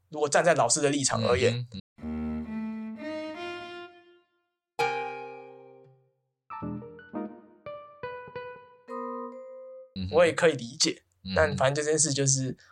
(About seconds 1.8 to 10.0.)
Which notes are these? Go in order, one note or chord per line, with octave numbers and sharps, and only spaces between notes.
D#2
A3
D#4
F4
C3 A#4 G5 G#5
A5 A#5 D6 E6
E2 B2 G#3 D4
A#4
F#6
G#3 A#3 D#4 F4 A#4
D5
B4
B4
B3 A#4 C5 B5 C6 D#6
C5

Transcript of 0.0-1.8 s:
如果站在老师的立场而言，